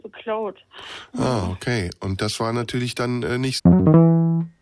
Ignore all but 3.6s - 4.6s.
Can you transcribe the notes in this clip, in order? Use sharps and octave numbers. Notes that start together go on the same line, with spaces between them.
F2
F#3
F#2
D#3
E3